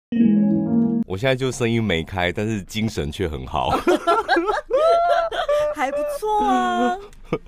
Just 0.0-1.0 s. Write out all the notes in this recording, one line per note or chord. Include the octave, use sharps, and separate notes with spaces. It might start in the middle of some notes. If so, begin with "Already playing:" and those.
A#3
E3 G#3
C#4
E3
A#3
A#3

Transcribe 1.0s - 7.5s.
我现在就声音没开，但是精神却很好，还不错啊。